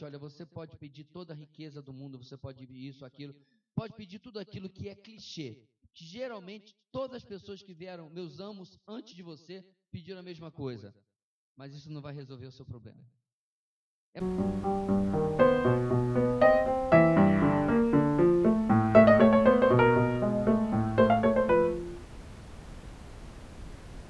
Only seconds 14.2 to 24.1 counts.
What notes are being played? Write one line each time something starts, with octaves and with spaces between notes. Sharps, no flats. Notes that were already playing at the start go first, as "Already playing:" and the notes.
Already playing: F#3
G2
G3
G2
D#3
B3 C5
B2
B2
B3
C4 D#5
C4
E3 E5
G2
D3
A#3
D3
F3
A3
A2
A3 E5
D#5
A3 C#5
C#5
B3 C5
C5
B2
A#4
B2
G#3
A3
A2
A3 C5
F5
A3 C#5
C5
F3 B4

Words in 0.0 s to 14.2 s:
olha, você pode pedir toda a riqueza do mundo, você pode pedir isso, aquilo, pode pedir tudo aquilo que é clichê. Geralmente todas as pessoas que vieram, meus amos, antes de você, pediram a mesma coisa. Mas isso não vai resolver o seu problema. É